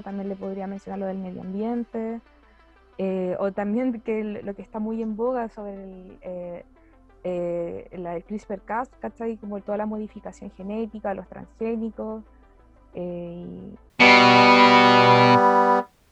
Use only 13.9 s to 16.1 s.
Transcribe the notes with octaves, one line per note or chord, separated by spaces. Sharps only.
B2 G3 B3